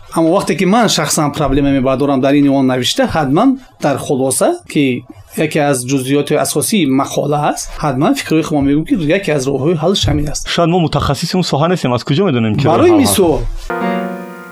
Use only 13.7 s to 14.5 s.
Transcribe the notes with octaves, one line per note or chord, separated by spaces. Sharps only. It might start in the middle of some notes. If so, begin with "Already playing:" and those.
Already playing: F3 B3 F4 A#4
F#3 A#3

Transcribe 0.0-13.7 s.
аммо вақте ки ман шахсан проблема мебардорам дар ини он навишта ҳатман дар хулоса ки яке аз ҷузъиёти асосии мақола аст ҳатман фикрҳои хумо мегӯм ки яке аз роҳҳои ҳаллаш ҳамин аст шояд мо мутахассиси он соҳа нестем аз куҷо медонем ки барои мисол